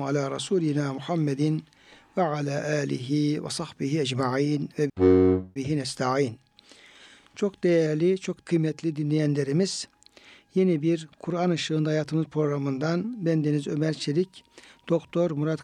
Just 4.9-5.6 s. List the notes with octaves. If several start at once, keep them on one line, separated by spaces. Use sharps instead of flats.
F#2